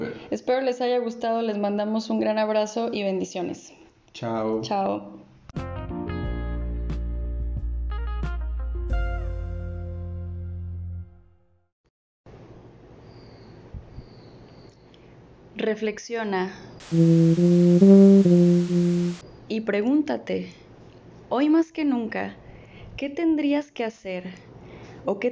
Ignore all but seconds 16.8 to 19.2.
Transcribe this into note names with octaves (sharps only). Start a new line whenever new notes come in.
E3
F3
G3
F3
F3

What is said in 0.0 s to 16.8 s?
espero les haya gustado, les mandamos un gran abrazo y bendiciones. Chao. Chao. Reflexiona